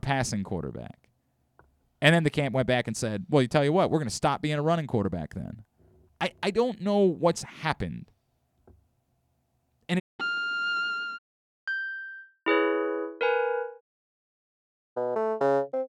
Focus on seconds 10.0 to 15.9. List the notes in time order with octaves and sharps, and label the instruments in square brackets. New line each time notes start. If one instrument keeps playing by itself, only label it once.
[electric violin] F6
[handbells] G6
E4 G#4 B4 C#5
A#4 B4 G#5
[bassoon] B2
A3
C#3
C4